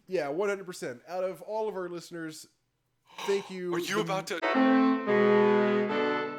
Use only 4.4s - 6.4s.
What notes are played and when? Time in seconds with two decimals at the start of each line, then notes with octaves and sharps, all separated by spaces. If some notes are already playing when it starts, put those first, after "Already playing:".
4.43 D#4 E4 F#4 A4 B4 C#5
4.54 A3 C4
5.07 B2 G#3
5.89 B2 D3 D4 A4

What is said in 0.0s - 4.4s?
Yeah, one hundred percent. Out of all of our listeners, thank you. Are you the- about to?